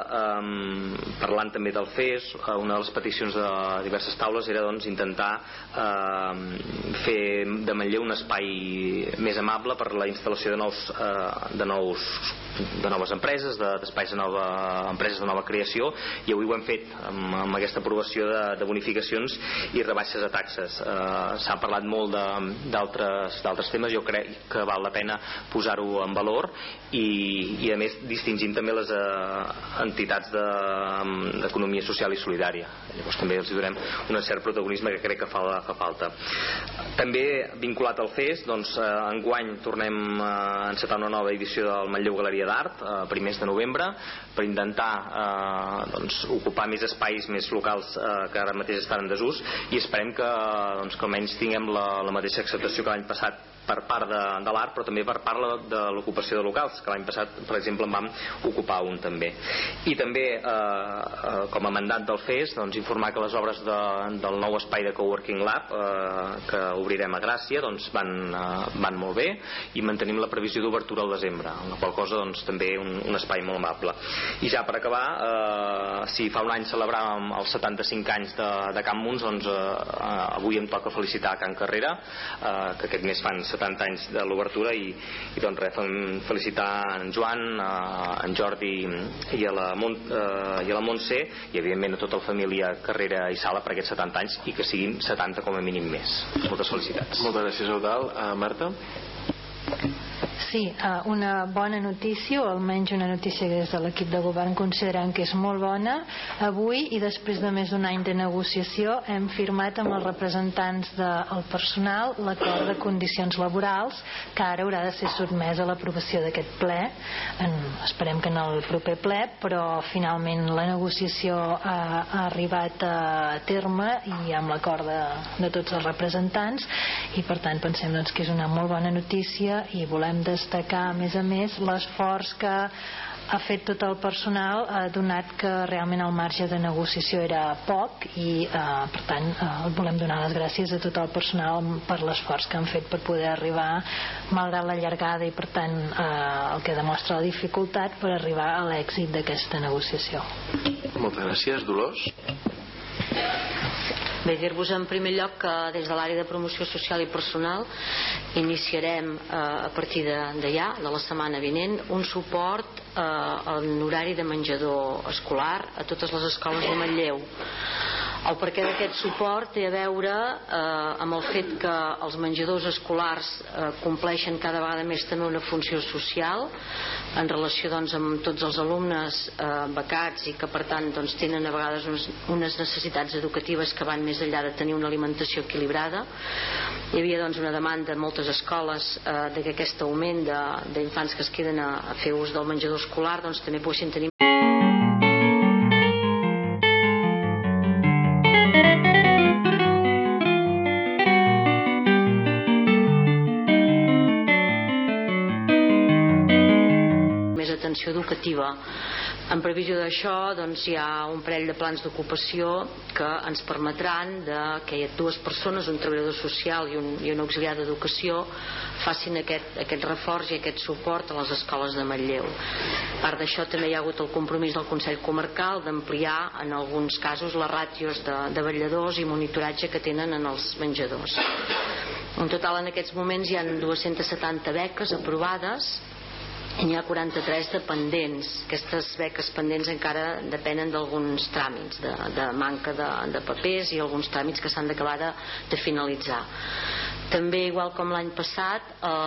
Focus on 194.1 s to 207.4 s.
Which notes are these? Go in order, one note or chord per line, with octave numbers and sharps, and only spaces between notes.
C#4 G#4
A#3
G3
A#2
C#4 A4
A#3
G3
A#2
A4
G#2 A#4
G#3
F3
G#2
G#2 A4
G#3
F3
G#2
F#2
G3
D3
F#2
F#2 A4
G#4
G3
D#4
D3 E4
F#2 F#4
G4
B3 F#4
F4
G#3
E3 F#4
G4
F#4
G2
B3
G#3
E4
E3 F4
G2
D4
B3
G4
G3 F#4
A#2
D4
B3
G3 G4
A#2
D4
A#3
G3 A4
D3
D4
A#3
G3 D#4
D3
C4
A3
F#3 D4
A2
C4
A3
F#3
A2
B3 D#4
G#3
D#3
F#2
B3 D#4
G#3
D#3
F#2
G#2